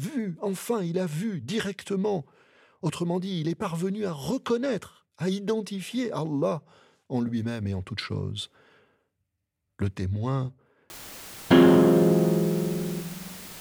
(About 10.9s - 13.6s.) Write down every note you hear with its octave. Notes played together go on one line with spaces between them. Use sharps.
E3 F#3 G#3 C4 F4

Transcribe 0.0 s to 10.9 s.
vu, enfin il a vu directement. Autrement dit, il est parvenu à reconnaître, à identifier Allah en lui-même et en toute chose. Le témoin